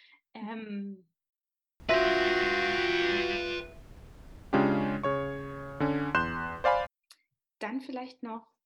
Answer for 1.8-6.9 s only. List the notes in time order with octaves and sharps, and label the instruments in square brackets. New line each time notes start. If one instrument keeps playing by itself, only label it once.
[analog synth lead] F4 [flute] F#4 [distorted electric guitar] B4 G5 [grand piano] E5 C6 A#6
[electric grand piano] C#3 G#3 C#4 D4 F4 G4
C#3 C#5 C#6
D3 C#4
E2 C6 F#6 G6 E7
C5 D5 F5 G#5 B5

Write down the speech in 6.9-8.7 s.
dann vielleicht noch